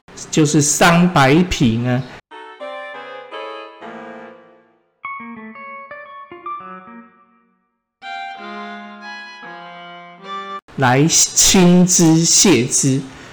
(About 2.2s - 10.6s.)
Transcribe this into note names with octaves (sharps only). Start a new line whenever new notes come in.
D#4 F#4 A4
C4 D5
C#3 B3 G#4 C5
E4 G#4 A4 C#5 D#5
A2 E3 F3 A3 A#3
C#6
A#3
A3
C#5
D5
C#6
F4
D6
F#3
A#3
F5 G5
G#3 F4
G#5 B5
F3
G3 D5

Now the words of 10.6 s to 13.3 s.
来清之泻之，